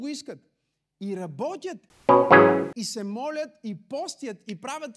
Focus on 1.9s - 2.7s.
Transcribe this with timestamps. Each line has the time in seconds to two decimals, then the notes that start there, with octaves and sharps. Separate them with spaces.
2.09 B2 C#4
2.31 G#2 E3 F#3 C#4 G#4